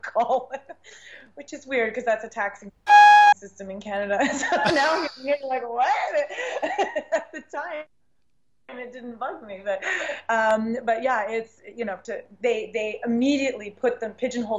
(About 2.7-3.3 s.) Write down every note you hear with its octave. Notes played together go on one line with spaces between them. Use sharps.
G#5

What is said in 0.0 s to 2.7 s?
call, which is weird because that's a taxing